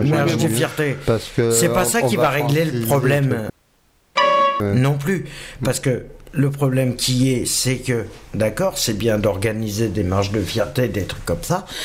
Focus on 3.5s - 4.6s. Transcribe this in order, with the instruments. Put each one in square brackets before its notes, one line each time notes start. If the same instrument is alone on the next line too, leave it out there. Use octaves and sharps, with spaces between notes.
[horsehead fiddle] C#5 [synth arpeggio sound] D5 B5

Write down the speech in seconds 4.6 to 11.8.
non plus. Parce que le problème qui est, c'est que, d'accord, c'est bien d'organiser des marches de fierté, des trucs comme ça,